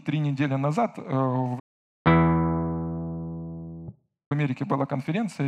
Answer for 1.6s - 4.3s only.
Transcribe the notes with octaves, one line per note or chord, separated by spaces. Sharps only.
E2 E3 E4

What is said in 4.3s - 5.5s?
Америке была конференция